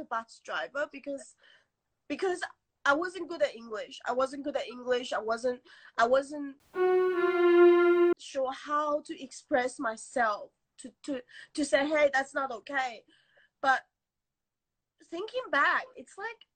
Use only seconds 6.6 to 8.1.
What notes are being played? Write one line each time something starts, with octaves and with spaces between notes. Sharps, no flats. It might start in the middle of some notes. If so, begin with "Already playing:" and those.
F#4
F4